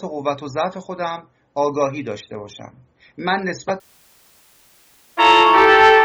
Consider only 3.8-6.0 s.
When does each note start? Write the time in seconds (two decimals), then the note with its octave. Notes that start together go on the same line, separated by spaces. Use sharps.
5.18 E4 F4 A4 C#5 A#5
5.54 G4 A4